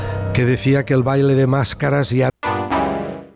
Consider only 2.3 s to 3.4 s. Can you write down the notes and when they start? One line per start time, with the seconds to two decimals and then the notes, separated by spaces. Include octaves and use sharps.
2.43 G2 A#2 B3 D4
2.70 C#2 F#2 C#3 E3 G3 G#3